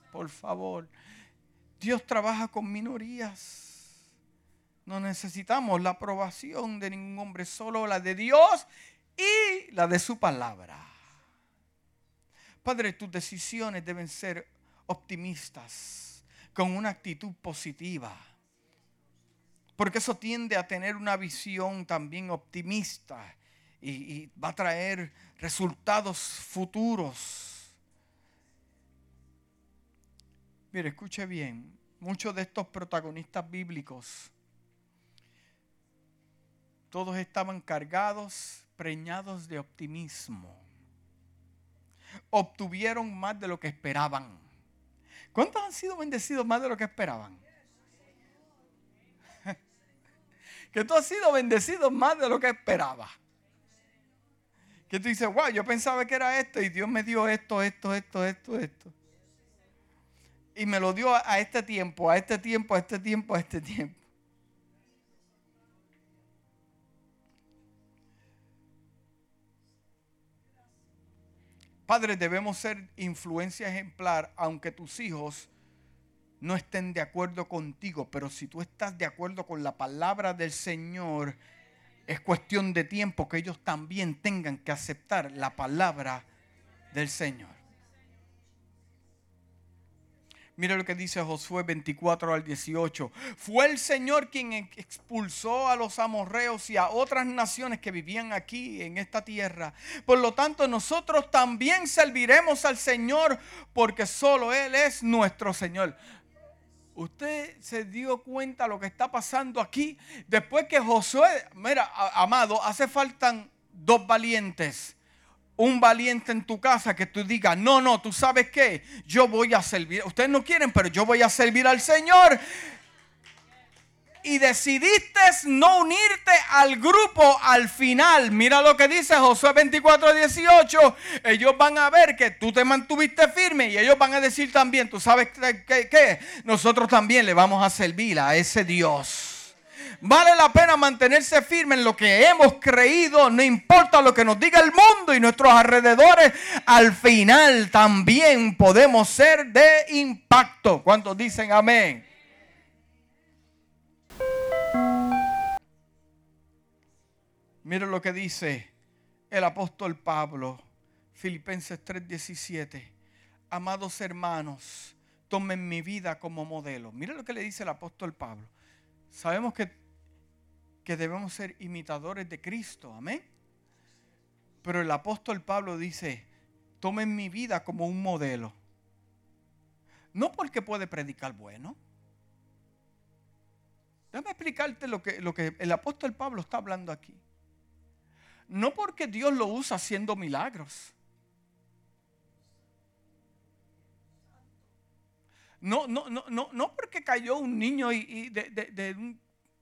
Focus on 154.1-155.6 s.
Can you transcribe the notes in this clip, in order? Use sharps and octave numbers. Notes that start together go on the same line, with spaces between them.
C5
E5
B3
G5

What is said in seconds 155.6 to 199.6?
Mira lo que dice el apóstol Pablo, Filipenses 3:17. Amados hermanos, tomen mi vida como modelo. Mira lo que le dice el apóstol Pablo. Sabemos que, que debemos ser imitadores de Cristo, amén. Pero el apóstol Pablo dice, tomen mi vida como un modelo. No porque puede predicar bueno. Déjame explicarte lo que, lo que el apóstol Pablo está hablando aquí. No porque Dios lo usa haciendo milagros. No, no, no, no, no porque cayó un niño y, de, un